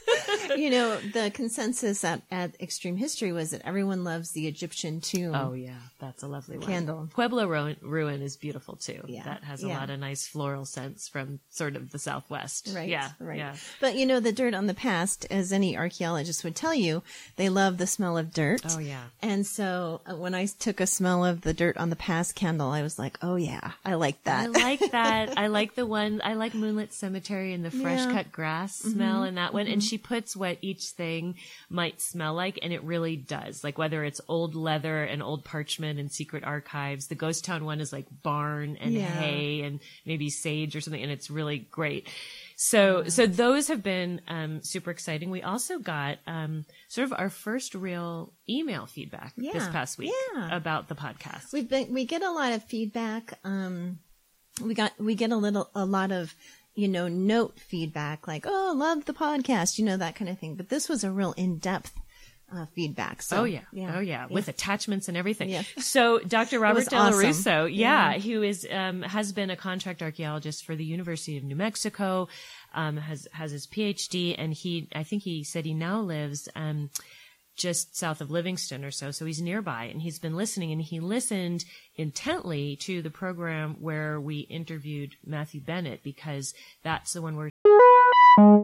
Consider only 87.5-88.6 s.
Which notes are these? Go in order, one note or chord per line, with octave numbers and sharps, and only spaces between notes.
G#4
B4
B5
G#3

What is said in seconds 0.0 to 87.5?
you know, the consensus at, at Extreme History was that everyone loves the Egyptian tomb. oh yeah, that's a lovely one. Candle. Pueblo Ruin, Ruin is beautiful too. Yeah. That has a Yeah. lot of nice floral scents from sort of the Southwest. Right. Yeah. Right. Yeah. But you know, the dirt on the past, as any archaeologist would tell you, they love the smell of dirt. Oh yeah. And so uh, when I took a smell of the dirt on the past candle, I was like, oh yeah, I like that. I like that. I like the one. I like Moonlit Cemetery and the fresh Yeah. Mm-hmm. cut grass smell in that one. And she puts what each thing might smell like, and it really does. Like whether it's old leather and old parchment and secret archives. The Ghost Town one is like barn and Yeah. hay and maybe sage or something, and it's really great. So, so those have been um, super exciting. We also got um, sort of our first real email feedback this past week Yeah. about the podcast. We've been, we get a lot of feedback. Um, we got, we get a little, a lot of, you know, note feedback like, oh, love the podcast, you know, that kind of thing. But this was a real in-depth uh, feedback. So, oh yeah. oh yeah, with attachments and everything. Yeah. So Dr. Robert was De awesome. Russo, yeah, Yeah. who is um, has been a contract archaeologist for the University of New Mexico, um, has has his PhD, and he I think he said he now lives um, just south of Livingston or so, so he's nearby, and he's been listening, and he listened intently to the program where we interviewed Matthew Bennett because that's the one where we